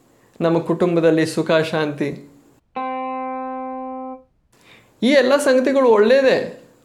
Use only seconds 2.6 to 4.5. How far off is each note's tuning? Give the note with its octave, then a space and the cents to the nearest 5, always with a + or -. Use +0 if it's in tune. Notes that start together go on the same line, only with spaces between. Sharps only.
C4 -15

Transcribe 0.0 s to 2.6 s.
ನಮ್ಮ ಕುಟುಂಬದಲ್ಲಿ ಸುಖ, ಶಾಂತಿ.